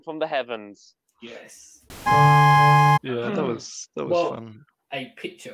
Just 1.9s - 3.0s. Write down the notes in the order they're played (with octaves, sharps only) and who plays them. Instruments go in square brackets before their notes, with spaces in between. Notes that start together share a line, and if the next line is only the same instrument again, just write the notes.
[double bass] D3 [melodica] G#5 C6
[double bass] D3